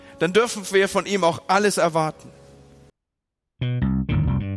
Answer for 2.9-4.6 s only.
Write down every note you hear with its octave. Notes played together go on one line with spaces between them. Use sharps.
B2
C2
G1 D#2 A2 D3
F1 C2 F2 G3
G2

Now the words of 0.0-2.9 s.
dann dürfen wir von ihm auch alles erwarten.